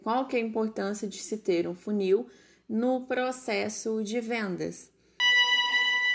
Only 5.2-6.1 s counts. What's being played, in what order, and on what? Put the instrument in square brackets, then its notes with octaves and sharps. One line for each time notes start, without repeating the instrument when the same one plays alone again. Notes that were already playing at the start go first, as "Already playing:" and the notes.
Already playing: [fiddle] B5
B5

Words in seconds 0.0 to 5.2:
Qual que é a importância de se ter um funil no processo de vendas?